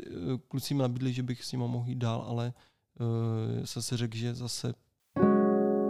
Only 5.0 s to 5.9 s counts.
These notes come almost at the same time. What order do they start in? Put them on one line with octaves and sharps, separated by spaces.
C#4 F#4 G#3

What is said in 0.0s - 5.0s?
uh, kluci mi nabídli, že bych s nima mohl jít dál, ale jsem se řekl, že zase